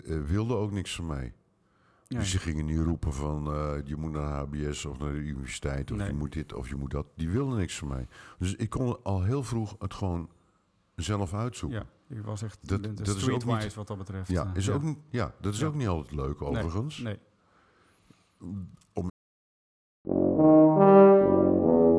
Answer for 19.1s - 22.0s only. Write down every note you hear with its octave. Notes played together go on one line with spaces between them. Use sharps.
F#1
D#3
G3
F#1
E2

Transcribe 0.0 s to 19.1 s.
eh, wilden ook niks van mij. Ja, Dus die gingen niet roepen van je moet naar HBS of naar de universiteit of Nee. je moet dit of je moet dat. Die wilden niks van mij. Dus ik kon al heel vroeg het gewoon zelf uitzoeken. ja, was echt Dat- de, dat is ook niet- wat dat betreft. Ja, eh, is ja. Ook, ja dat is Ja. ook niet altijd leuk overigens, Nee, om